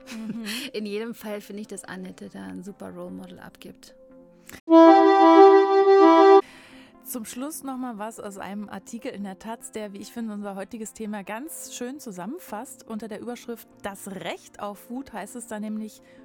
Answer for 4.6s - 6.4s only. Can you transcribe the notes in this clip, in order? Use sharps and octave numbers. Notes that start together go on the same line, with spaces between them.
E4
G4
G4
E4
G4
G4
G4
G4
E4
G4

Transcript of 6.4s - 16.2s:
Zum Schluss noch mal was aus einem Artikel in der Taz, der, wie ich finde, unser heutiges Thema ganz schön zusammenfasst. Unter der Überschrift Das Recht auf Wut heißt es da nämlich,